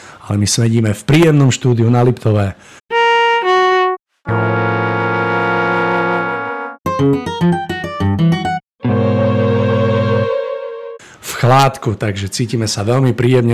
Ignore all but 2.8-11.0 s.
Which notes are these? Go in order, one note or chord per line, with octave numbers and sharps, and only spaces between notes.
A#4
F#4
A2 F3 A#3 B3 C#4 A#4
C5
C#3
B3
A#4
F3
G5
F#4
D5
G2
E3
F#4
F#5
G#2 B2 A#4 C5 C#5